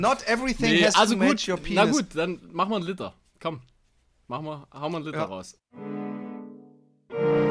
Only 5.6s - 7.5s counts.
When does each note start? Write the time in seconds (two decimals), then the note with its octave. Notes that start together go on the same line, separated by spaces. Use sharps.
5.75 D3 G#3 B3
7.17 D3 F3 G#3 A#4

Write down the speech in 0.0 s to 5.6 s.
Not everything Nee, has also to gut, match your penis. na gut, dann machen wir einen Liter. Komm, machen wir, hauen wir einen Liter Ja, raus.